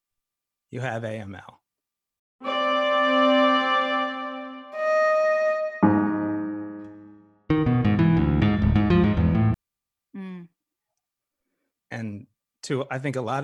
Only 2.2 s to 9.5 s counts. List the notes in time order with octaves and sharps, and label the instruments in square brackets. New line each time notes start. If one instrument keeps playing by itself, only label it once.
[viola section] C4 D5
[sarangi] D#5
[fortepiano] G#2
[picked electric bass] D#3
B2
G#2
E3
D2
G#2
D1
G#2
F3
G#2
E2
A2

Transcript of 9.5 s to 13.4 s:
Mm. And to, I think, a lot